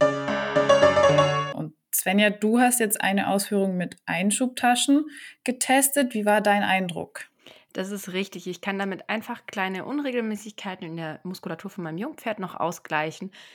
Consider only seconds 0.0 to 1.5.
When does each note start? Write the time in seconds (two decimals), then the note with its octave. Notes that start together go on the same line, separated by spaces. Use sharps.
0.01 C#3 D5
0.28 C#2
0.56 C#3 D5
0.69 C#5
0.82 F#2 D5
0.96 D5
1.03 C#5
1.09 D3
1.18 C#5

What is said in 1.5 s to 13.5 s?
Und Svenja, du hast jetzt eine Ausführung mit Einschubtaschen getestet. Wie war dein Eindruck? Das ist richtig. Ich kann damit einfach kleine Unregelmäßigkeiten in der Muskulatur von meinem Jungpferd noch ausgleichen.